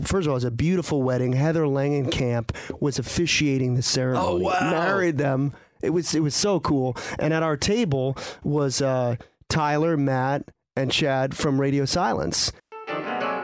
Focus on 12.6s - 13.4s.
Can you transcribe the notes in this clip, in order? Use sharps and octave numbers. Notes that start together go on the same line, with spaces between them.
A4
D#3 F3 D4 G4 A4
C3 G3 G#3 A#3 B3
C3 F#3 G#3 A4 C#5 D5